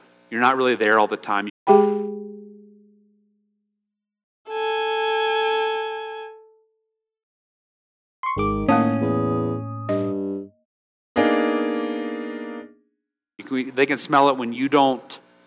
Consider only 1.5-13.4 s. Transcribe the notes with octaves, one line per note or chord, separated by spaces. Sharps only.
G#3 G4 G#4 G5 B5
A4 G#5
C6 C#6
G#1 D#3 G#3 D6
A2 A#3 C#4 F5 A5 D#6
E2
G2 D#5
A#3 B3 D4 D#4 G#4